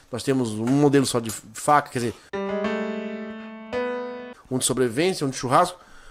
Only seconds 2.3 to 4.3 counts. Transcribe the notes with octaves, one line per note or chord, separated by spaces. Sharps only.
G3
G#3
A3
B3